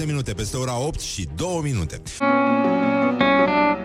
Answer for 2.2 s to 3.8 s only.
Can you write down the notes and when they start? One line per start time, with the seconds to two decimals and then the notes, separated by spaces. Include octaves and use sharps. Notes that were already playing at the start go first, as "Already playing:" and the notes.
Already playing: A#2 C4 C#4
2.28 B3
2.47 A#2
2.64 F#3
2.83 A#2
3.02 B3
3.21 C2 C#4
3.39 F#3
3.48 D4
3.57 C2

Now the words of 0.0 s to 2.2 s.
minute peste ora 8 și 2 minute.